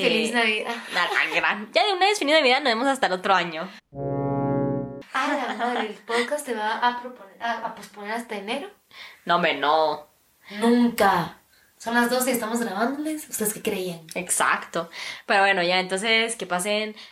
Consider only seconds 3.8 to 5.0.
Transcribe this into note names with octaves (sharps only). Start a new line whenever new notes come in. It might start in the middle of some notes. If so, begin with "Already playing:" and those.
B1 C#3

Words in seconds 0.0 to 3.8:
Feliz Navidad. Nada, gran. Ya de una vez feliz Navidad, nos vemos hasta el otro año.